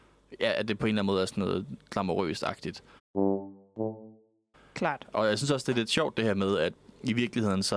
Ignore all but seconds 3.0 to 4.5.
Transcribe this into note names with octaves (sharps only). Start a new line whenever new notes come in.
G2
A2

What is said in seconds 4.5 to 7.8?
klart. Og jeg synes også, det er lidt sjovt det her med, at i virkeligheden, så